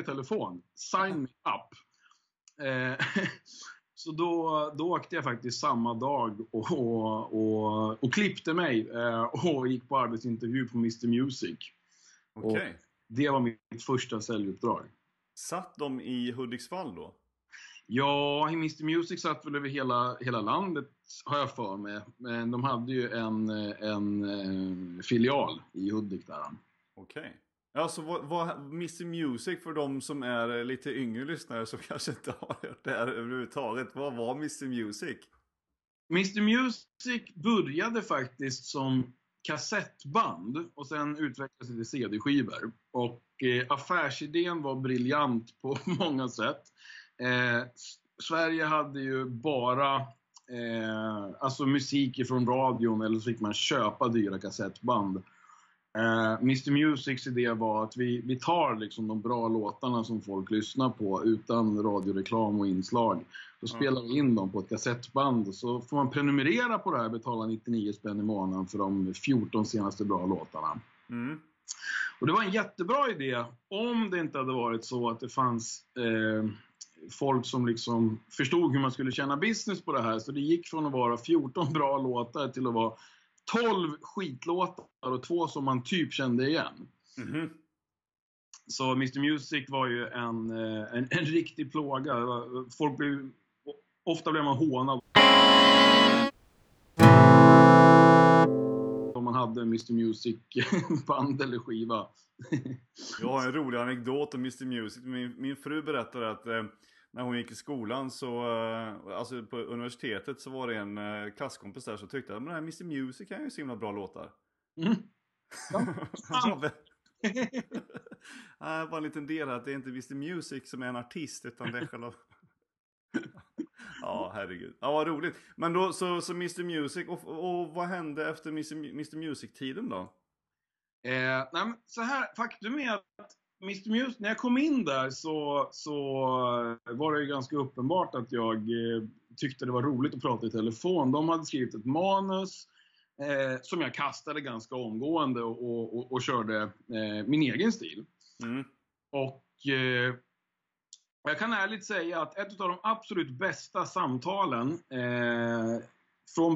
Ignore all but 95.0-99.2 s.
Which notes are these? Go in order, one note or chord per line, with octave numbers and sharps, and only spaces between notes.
G#3 A#3 C4 C#4 E4 B5
A2 C3 E3